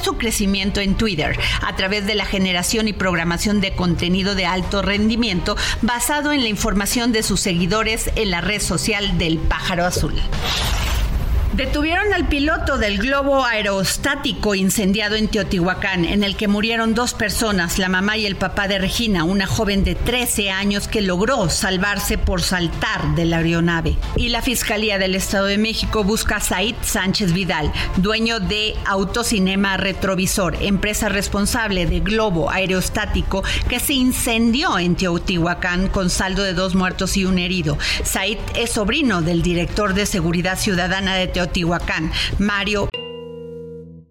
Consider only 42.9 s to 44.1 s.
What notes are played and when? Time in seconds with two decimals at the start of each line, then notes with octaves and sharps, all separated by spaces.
42.94 E2 A#4 B4 F7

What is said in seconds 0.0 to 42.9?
su crecimiento en Twitter a través de la generación y programación de contenido de alto rendimiento basado en la información de sus seguidores en la red social del pájaro azul. Detuvieron al piloto del globo aerostático incendiado en Teotihuacán, en el que murieron dos personas, la mamá y el papá de Regina, una joven de 13 años que logró salvarse por saltar de la aeronave. Y la Fiscalía del Estado de México busca a Said Sánchez Vidal, dueño de Autocinema Retrovisor, empresa responsable de globo aerostático que se incendió en Teotihuacán con saldo de dos muertos y un herido. Said es sobrino del director de Seguridad Ciudadana de Teotihuacán Teotihuacán, Mario